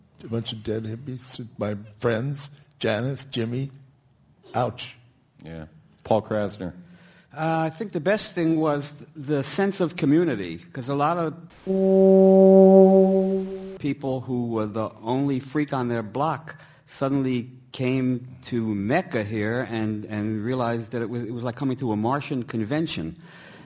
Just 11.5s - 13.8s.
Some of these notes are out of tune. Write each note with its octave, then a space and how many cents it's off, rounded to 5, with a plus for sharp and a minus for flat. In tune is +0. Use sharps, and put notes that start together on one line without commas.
G3 -45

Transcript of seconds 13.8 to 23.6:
people who were the only freak on their block suddenly came to Mecca here and, and realized that it was, it was like coming to a Martian convention